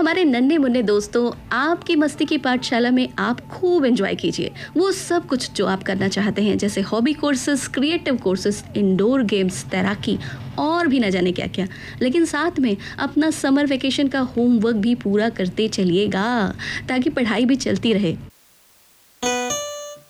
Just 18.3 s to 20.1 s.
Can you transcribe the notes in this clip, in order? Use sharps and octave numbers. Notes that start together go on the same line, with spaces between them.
B3 B4
D5